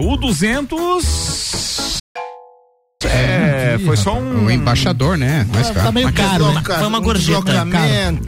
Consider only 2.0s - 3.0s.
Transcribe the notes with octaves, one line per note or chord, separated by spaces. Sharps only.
B4 F5 F#5 G#5 A5 C6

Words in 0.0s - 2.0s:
o 200